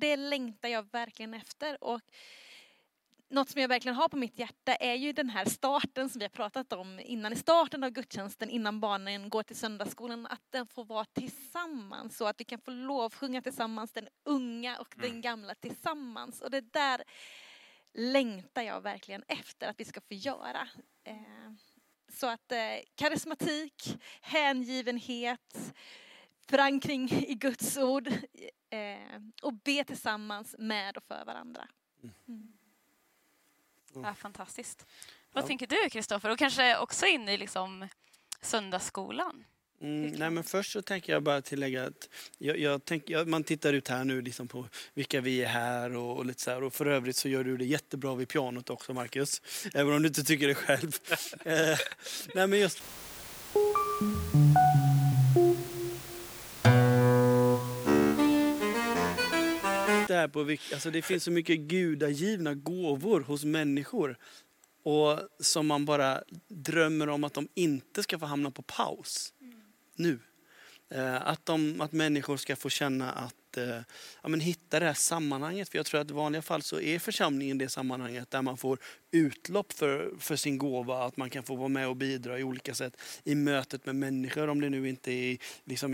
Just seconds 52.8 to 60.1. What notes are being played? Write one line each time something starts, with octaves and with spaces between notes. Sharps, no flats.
G#4
D6
G#3
E2
D3
F#5
C#3
C3
F4
B2
D2
D4
G#3
A#3
F2
B4
E4
G3
G#3